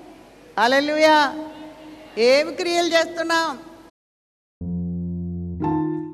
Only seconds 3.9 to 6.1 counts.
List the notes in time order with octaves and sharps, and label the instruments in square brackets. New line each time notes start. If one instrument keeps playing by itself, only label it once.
[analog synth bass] F2
[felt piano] D#3 F4 A5